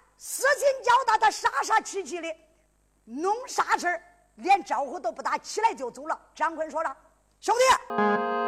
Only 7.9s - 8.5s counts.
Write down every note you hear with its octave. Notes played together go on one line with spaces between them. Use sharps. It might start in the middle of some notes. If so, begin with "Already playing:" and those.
Already playing: A#3 G#4 C5
G#3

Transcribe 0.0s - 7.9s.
私心交大，他傻傻气气的弄啥事连招呼都不打，起来就走了。张坤说了：“兄弟